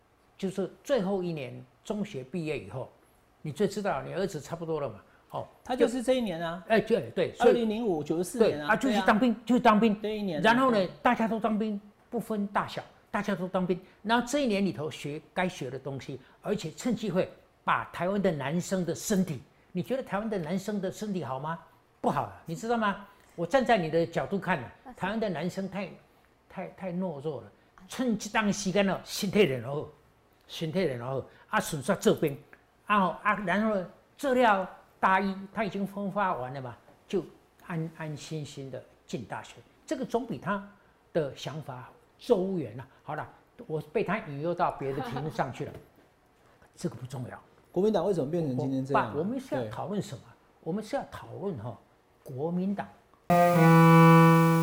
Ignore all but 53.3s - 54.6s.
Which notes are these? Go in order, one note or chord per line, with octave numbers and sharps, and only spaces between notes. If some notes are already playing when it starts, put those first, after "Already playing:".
Already playing: F3
E3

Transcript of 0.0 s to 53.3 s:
就是最后一年中学毕业以后，你最知道你儿子差不多了嘛？哦，他就是这一年啊，哎，对对，二零零五九十四对年啊，就是对啊当兵，就是当兵这一年啊然后呢，大家都当兵，不分大小，大家都当兵。然后这一年里头学该学的东西，而且趁机会把台湾的男生的身体，你觉得台湾的男生的身体好吗？不好，你知道吗？我站在你的角度看呢、台湾的男生太太太懦弱了，趁这当时间呢，身体然后身体然后啊，损失这边，然后啊，然后呢这料大一他已经分发完了嘛，就安安心心的进大学，这个总比他的想法周远了、好了，我被他引诱到别的题目上去了，这个不重要。国民党为什么变成今天这样我们是要讨论什么？我们是要讨论哈，国民党